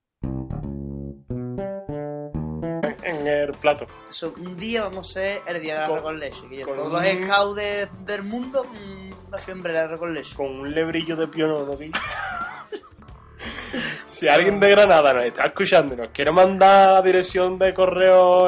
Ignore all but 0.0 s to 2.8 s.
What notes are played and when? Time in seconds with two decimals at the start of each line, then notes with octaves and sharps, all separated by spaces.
0.23 C2
0.50 D1
0.63 C#2
1.30 B2
1.58 G3
1.89 D3
2.34 D#2
2.62 E3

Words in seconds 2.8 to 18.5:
en, el plato. Eso, un día vamos a ser el día de Con- arroz con leche. Que yo- con todos los un- scouts de- del mundo, una fiambre de arroz con leche. Con un lebrillo de pionono, tío. Si alguien de Granada nos está escuchando y nos quiere mandar la dirección de correo